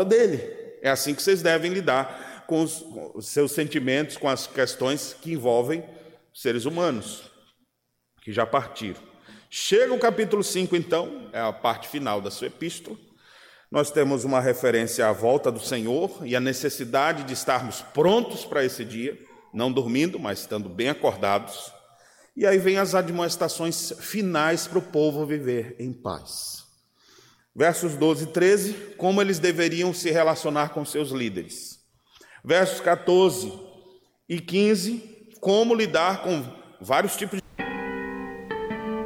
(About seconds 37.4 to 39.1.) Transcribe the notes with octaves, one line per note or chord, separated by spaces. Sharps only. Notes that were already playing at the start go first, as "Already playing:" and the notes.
G3 C4 A#4 B4 G#5
A4
A3 A4 D5